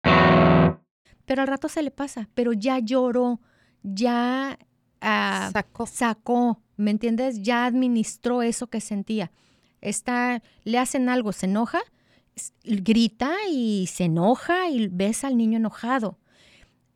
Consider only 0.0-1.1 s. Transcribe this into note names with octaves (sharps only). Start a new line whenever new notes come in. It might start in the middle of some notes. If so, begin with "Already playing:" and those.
E2 F#3